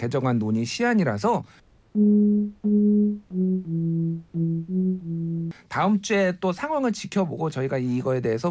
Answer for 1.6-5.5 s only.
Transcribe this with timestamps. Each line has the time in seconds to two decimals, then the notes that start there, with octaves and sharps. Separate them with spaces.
1.96 G#3
2.64 G#3
3.33 F#3
3.67 E3
4.35 E3
4.69 F#3
5.03 E3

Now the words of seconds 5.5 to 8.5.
다음 주에 또 상황을 지켜보고 저희가 이거에 대해서